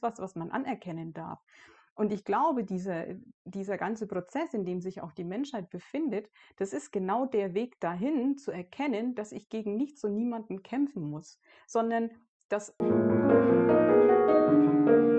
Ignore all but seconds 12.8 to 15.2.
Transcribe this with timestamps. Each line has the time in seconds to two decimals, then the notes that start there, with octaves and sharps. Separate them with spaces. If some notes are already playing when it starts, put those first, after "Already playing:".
Already playing: F3 G#3 A#3
12.90 A2
13.09 A2
13.23 C#4
13.29 A#3 C4
13.49 F3
13.69 A#3 D#4
13.88 B3 G#4
14.09 F#4
14.28 D#4
14.48 D3
14.67 D3
14.87 A#3